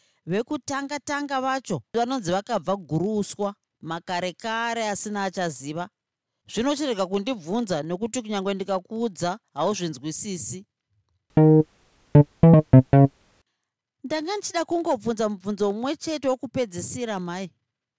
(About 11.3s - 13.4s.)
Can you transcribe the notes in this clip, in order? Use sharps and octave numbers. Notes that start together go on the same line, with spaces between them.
D#3
D3
E3
D#3
C3
C#3